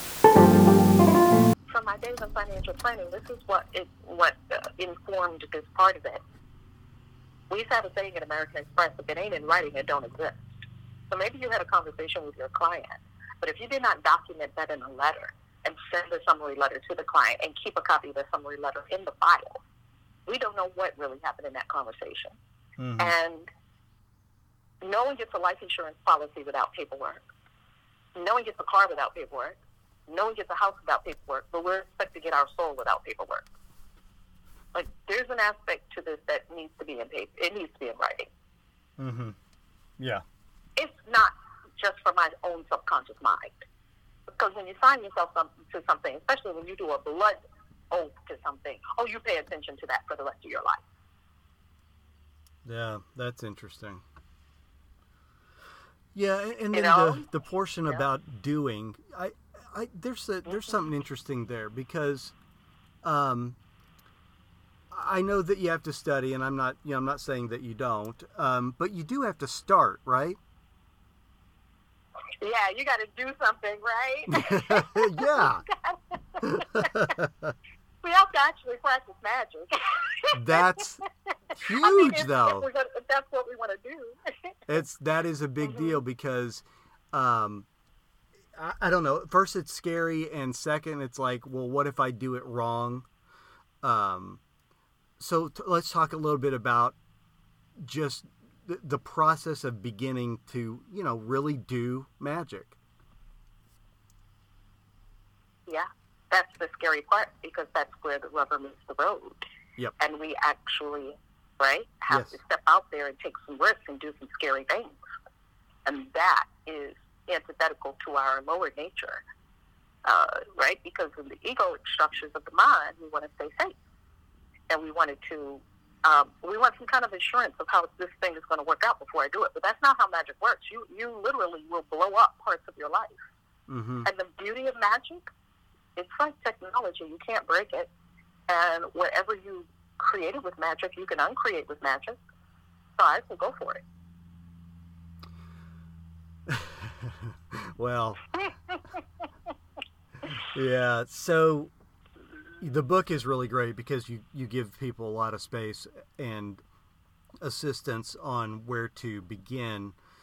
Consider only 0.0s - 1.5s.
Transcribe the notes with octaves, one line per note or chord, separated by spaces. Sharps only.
A4
G2 F3 A#3 G4
G4
F4
E4
F4
A#2 F3 A3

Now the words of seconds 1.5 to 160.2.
from my days of financial planning, this is what it, what uh, informed this part of it. We used to have a saying at American Express, if it ain't in writing, it don't exist. So maybe you had a conversation with your client, but if you did not document that in a letter and send a summary letter to the client and keep a copy of the summary letter in the file, we don't know what really happened in that conversation. Mm-hmm. And no one gets a life insurance policy without paperwork. No one gets a car without paperwork. No one gets a house without paperwork, but we're expected to get our soul without paperwork. Like there's an aspect to this that needs to be in paper. It needs to be in writing. Mm-hmm. Yeah. It's not just for my own subconscious mind. Because when you sign yourself to something, especially when you do a blood oath to something, oh, you pay attention to that for the rest of your life. Yeah, that's interesting. Yeah, and- and You then know? the, the portion Yeah. about doing, I, I there's a, there's something interesting there because, um, I know that you have to study, and I'm not you know I'm not saying that you don't, um, but you do have to start, right? Yeah, you got to do something, right? yeah, we have to actually practice magic. that's huge I mean, if, though. If, gonna, if that's what we want to do. It's that is a big Mhm. deal because, um, I, I don't know. First, it's scary, and second, it's like, well, what if I do it wrong? Um, so t- let's talk a little bit about just the, the process of beginning to, you know, really do magic. yeah, that's the scary part because that's where the rubber meets the road. Yep. And we actually, right, have Yes. to step out there and take some risks and do some scary things. And that is antithetical to our lower nature, uh, right? Because in the egoic structures of the mind, we want to stay safe. And we wanted to, um, we want some kind of assurance of how this thing is going to work out before I do it. But that's not how magic works. You, you literally will blow up parts of your life. Mm-hmm. And the beauty of magic, it's like technology. You can't break it. And whatever you created with magic, you can uncreate with magic. So I say go for it. well, yeah. So the book is really great because you you give people a lot of space and assistance on where to begin.